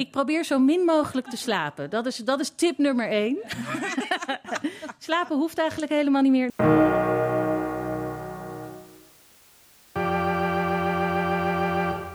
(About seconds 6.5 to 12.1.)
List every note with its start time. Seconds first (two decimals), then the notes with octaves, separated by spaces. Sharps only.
6.59 B1 D#3
9.96 F2 G4 D5